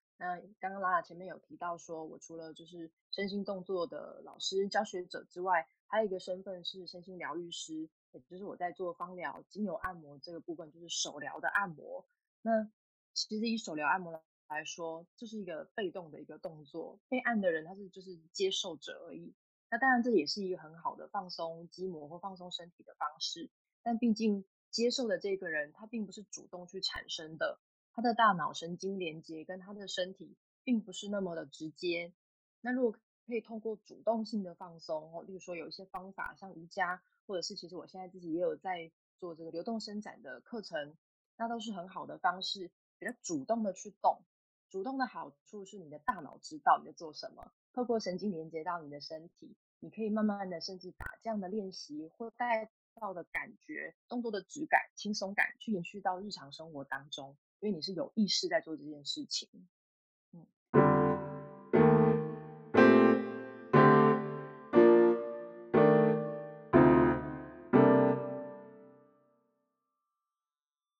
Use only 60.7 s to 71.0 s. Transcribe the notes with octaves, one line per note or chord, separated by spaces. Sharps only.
F2 D3 G3
D#2 D#3 A3
A#2 A3 C4 G4
D3 A3 C4 G4
F3 A#3 D4
D#3 A3 D4
D2 C3 F3 C4 D#4
C3 G3 A#3 D4 A4